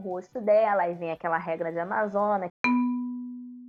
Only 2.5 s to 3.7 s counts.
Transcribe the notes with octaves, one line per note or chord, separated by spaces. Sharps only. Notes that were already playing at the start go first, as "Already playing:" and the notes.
B3